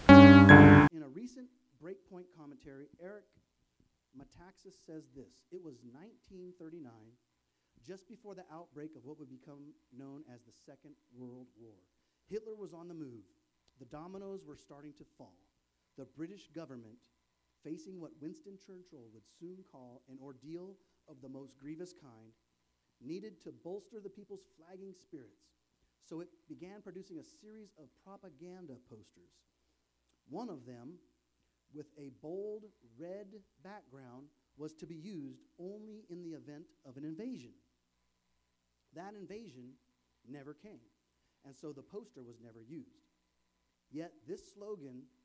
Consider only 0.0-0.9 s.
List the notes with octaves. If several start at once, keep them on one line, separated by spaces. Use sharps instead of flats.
G2 C#4
C#2 D3 G#6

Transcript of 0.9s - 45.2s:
In a recent Breakpoint commentary, Eric Metaxas says this It was 1939, just before the outbreak of what would become known as the Second World War. Hitler was on the move. The dominoes were starting to fall. The British government, facing what Winston Churchill would soon call an ordeal of the most grievous kind, needed to bolster the people's flagging spirits. So it began producing a series of propaganda posters. One of them, with a bold red background, was to be used only in the event of an invasion. That invasion never came, and so the poster was never used. Yet this slogan